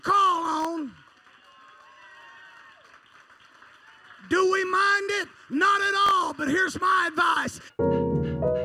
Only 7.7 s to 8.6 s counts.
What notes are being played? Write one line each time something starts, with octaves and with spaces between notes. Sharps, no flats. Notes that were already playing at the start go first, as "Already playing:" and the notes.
F2 C#3 G#3 B3 A#4 C#5
D#2 C#3 F3
F#3 B4 D#5